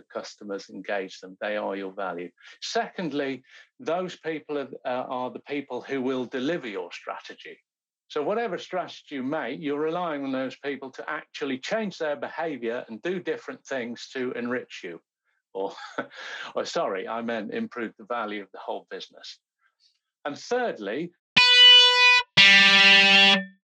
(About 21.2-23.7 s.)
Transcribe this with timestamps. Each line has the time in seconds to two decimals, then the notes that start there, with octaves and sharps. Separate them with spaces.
21.38 B4
22.38 G3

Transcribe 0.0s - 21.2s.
customers, engage them, they are your value. Secondly, those people are, uh, are the people who will deliver your strategy. So whatever strategy you make, you're relying on those people to actually change their behavior and do different things to enrich you. Or, or oh, sorry, I meant improve the value of the whole business. And thirdly,